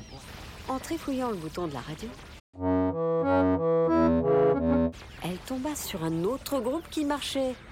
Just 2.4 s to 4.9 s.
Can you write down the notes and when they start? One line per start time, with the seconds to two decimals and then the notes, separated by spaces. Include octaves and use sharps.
2.56 F#2
2.89 E3
3.21 F#2 C#4
3.54 E3
3.86 E2 E4
4.19 C#3 E3
4.53 E2 C#4
4.69 C#4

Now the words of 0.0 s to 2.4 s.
En trifouillant le bouton de la radio,